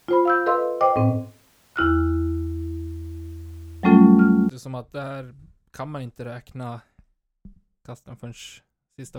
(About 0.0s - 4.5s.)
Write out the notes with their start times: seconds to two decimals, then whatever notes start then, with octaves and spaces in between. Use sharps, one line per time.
0.08 F4 C5 B5
0.25 F5 E6 G6
0.46 A4 B4 D#5 F5 C6 E6
0.81 C5 D#5 G5 D6
0.96 A2 C4
1.76 E2 E4 F6 F#6
3.83 F#3 G3 A3 C#4 F4 A4
4.19 F6